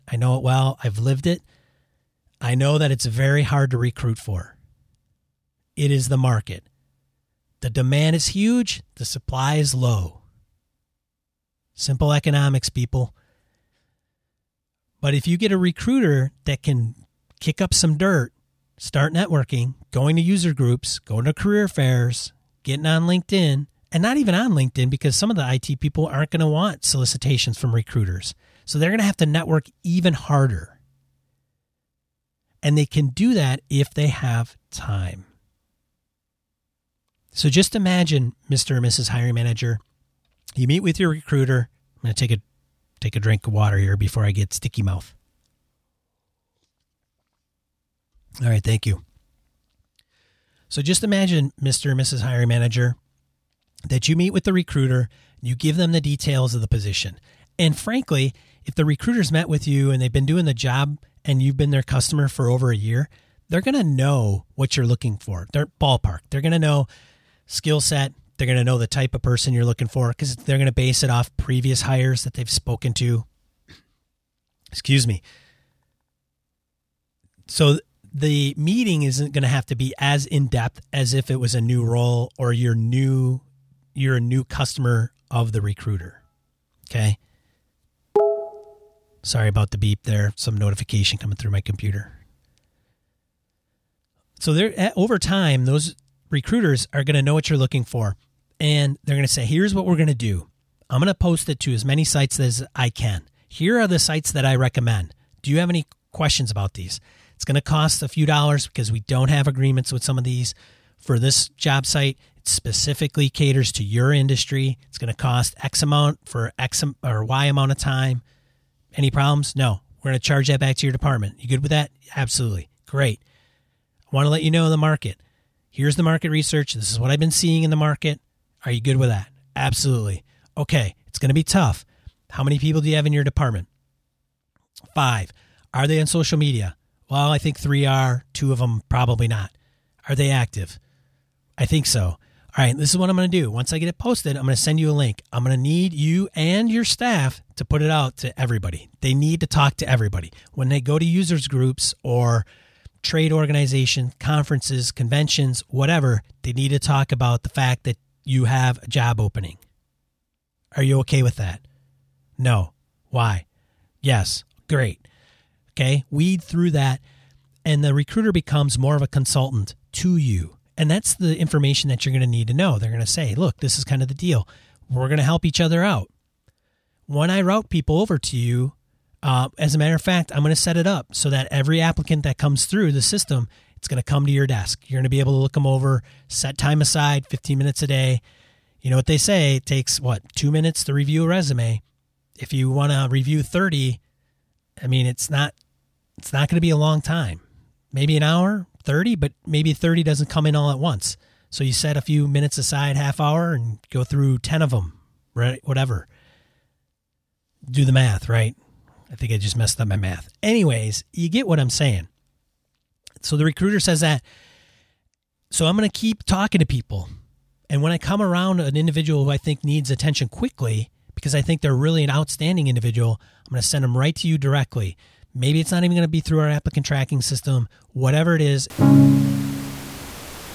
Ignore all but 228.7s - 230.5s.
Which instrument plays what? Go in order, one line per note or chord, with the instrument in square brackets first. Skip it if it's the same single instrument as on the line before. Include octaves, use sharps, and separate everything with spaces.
[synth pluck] A2 C#3 G#3 C#4